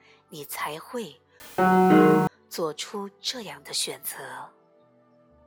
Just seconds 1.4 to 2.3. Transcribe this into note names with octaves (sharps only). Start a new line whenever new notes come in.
F#3
D#3 G#3 D#4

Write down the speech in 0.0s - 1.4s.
你才会